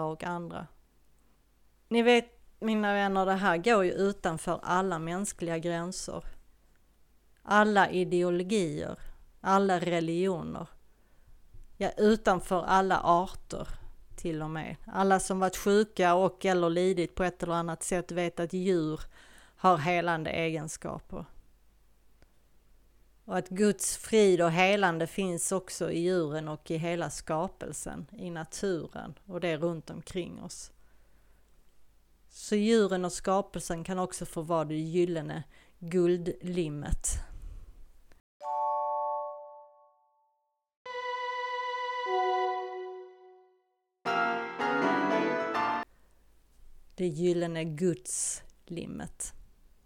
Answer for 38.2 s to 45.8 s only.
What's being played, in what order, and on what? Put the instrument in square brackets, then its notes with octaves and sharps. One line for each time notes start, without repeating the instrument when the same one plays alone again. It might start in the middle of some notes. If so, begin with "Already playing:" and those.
[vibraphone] D5 F#5 A5 C#6
[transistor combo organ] B4
[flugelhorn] F#4
[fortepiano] F3 A#3 G4 F5 E6 F6
B3 C#4 G#4 A#5 F6
D3 G3 E4 F#4
B3 E4 A4 B4
E6
A#1 F5 A5 C6 D6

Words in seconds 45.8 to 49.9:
Det gyllene gudslimmet.